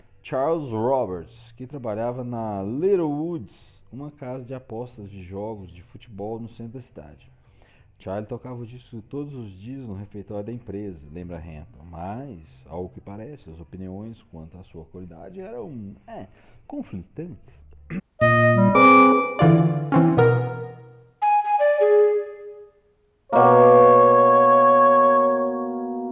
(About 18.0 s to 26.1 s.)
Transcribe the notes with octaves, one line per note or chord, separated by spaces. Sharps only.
A#2 D#5
G3
C4 G#4 B4 D6
D3 E3 F4 D5
E3 C4 C#4
B2 B3 A#4
G#5
G#5
D5
G#4
B2 A#3 C#5